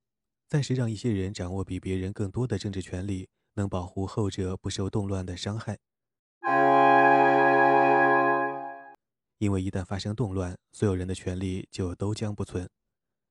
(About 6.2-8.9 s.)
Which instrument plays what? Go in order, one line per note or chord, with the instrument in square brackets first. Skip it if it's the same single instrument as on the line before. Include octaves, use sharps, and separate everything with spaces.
[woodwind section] C#3 F4 G5 G#5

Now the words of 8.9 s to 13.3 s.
因为一旦发生动乱，所有人的权利就都将不存。